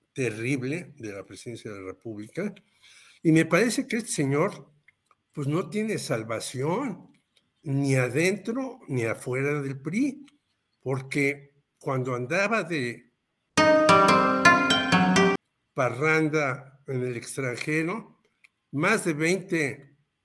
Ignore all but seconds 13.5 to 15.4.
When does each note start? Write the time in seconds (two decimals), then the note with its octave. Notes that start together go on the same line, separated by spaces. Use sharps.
13.57 D#4
13.89 G3
14.08 C4
14.45 F4
14.70 G5
14.92 F#3
15.16 G4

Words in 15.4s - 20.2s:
parranda en el extranjero, más de 20